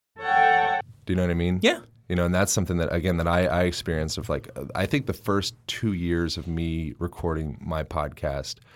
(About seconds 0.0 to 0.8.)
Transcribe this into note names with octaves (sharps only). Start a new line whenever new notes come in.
A4 C#5 F#5 G5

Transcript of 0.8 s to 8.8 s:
Do you know what I mean? Yeah. You know, and that's something that again that I, I experienced of like I think the first two years of me recording my podcast,